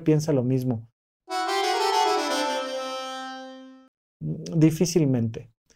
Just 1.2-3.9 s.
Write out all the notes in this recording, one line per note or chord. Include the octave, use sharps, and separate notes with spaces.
E4 F#4
F4 G4
F#4 G#4
A#4
G4 A4
F#4 G#4
E4 F#4
D4 E4
C4 D4
C4
C4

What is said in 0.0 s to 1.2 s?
piensa lo mismo.